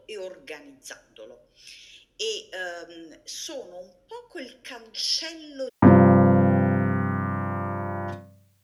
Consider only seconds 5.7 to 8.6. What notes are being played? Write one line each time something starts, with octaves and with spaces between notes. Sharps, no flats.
G2 C3 F3